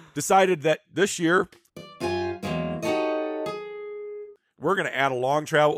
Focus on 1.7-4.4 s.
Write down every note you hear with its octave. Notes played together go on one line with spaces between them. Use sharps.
D5
F#2 F4 G4 A#4 G#5
E2 G#2 F#3 G#3 A#3
D#4 F#4 G4 A4 C#5 D#5
G#4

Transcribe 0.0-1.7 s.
Decided that this year